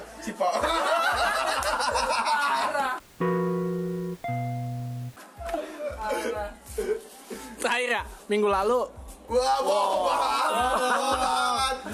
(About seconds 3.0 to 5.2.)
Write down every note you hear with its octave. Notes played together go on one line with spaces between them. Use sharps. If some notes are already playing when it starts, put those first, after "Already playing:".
F3 F#4 A#4 B4
B2 F5